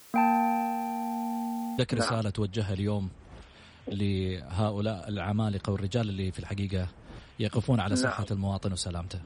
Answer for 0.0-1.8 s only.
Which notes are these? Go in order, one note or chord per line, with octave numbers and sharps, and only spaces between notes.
A#3 G5 A5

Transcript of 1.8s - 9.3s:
لك نعم. رسالة توجهها اليوم لهؤلاء العمالقه والرجال اللي في الحقيقة يقفون على صحة نعم. المواطن وسلامته.